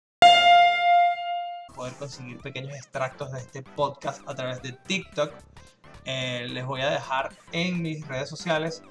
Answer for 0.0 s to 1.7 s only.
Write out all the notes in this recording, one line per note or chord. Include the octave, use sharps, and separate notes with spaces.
F5